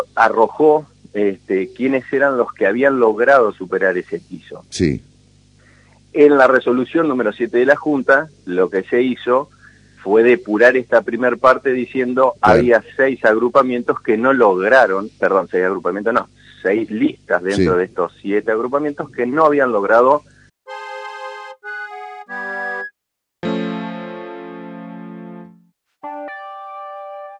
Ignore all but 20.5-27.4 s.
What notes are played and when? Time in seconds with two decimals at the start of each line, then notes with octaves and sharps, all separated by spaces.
20.68 G#4 C5 A5 C6
21.64 G#4 F#6
21.91 F#5
22.29 G3 B3 G4 G#6
23.43 F3 A3 C#4
26.03 D4 G5
26.28 D5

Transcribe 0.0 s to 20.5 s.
arrojó este, quiénes eran los que habían logrado superar ese piso. Sí. En la resolución número 7 de la Junta, lo que se hizo fue depurar esta primer parte diciendo había seis agrupamientos que no lograron, perdón, seis agrupamientos no, seis listas dentro de estos siete agrupamientos que no habían logrado